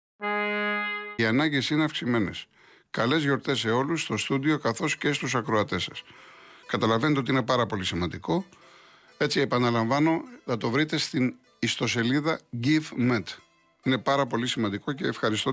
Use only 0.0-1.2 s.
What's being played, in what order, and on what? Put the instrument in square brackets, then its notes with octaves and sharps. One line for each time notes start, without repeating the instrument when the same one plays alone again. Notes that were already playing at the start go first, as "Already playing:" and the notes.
[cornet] G#3 [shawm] G#4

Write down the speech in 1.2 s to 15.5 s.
οι ανάγκες είναι αυξημένες. Καλές γιορτές σε όλους, στο στούντιο καθώς και στους ακροατές σας. Καταλαβαίνετε ότι είναι πάρα πολύ σημαντικό. Έτσι, επαναλαμβάνω, θα το βρείτε στην ιστοσελίδα GiveMed. Είναι πάρα πολύ σημαντικό και ευχαριστώ